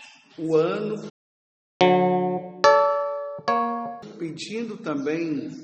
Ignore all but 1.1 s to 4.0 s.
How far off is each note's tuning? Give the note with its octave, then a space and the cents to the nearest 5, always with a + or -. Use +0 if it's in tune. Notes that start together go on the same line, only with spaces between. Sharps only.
D3 +0 F#3 -35
A4 +0 D5 -45
A#3 +15 C#5 +0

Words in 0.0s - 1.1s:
o ano